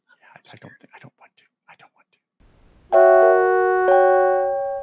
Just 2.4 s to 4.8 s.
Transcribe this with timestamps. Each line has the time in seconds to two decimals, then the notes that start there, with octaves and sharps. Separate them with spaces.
2.92 F#4 C#5 E5 G5
3.22 A#4
3.88 C#5 G5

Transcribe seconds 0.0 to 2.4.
Yeah, I, I, don't think I don't want to. I don't want to.